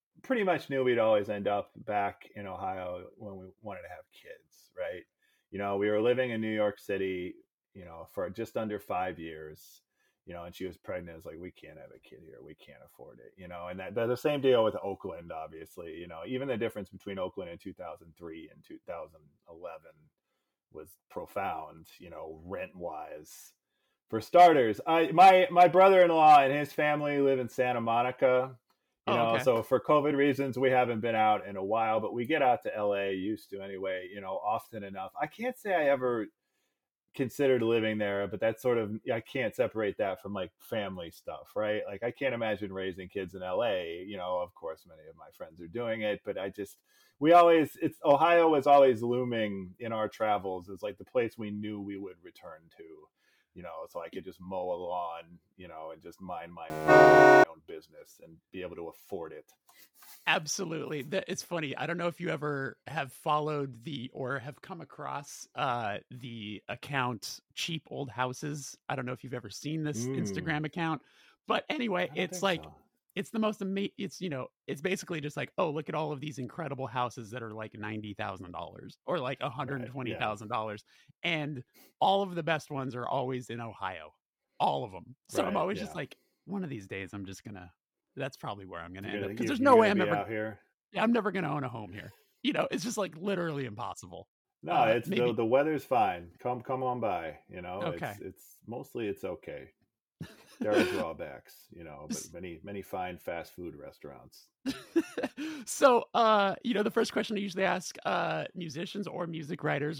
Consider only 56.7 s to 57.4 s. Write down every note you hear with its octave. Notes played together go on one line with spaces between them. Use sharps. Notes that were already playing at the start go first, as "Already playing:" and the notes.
Already playing: D#2
C#3 D#4 F#4